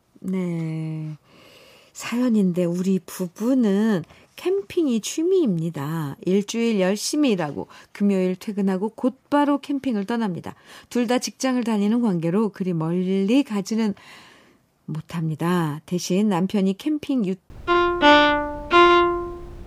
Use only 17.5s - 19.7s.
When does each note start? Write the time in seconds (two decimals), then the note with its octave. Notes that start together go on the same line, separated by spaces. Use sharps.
17.68 F4
18.02 D4
18.71 F4